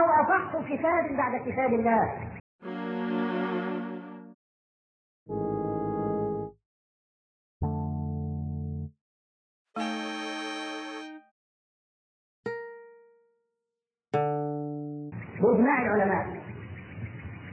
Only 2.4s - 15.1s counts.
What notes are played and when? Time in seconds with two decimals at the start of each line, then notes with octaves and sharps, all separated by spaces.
2.64 F#3 A#3 D4
5.29 A1 G#2 D#3 G#3 G#4
7.61 F2 D3 A3
9.76 A3 D#4 A4 C#5 D#5 G5 G#5
12.46 A#4
14.14 D3